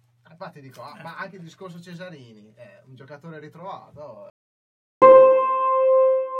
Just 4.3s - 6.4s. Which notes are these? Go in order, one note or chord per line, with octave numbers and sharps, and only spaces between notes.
C5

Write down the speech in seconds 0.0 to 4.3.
Infatti dico, ah, ma anche il discorso Cesarini, è un giocatore ritrovato.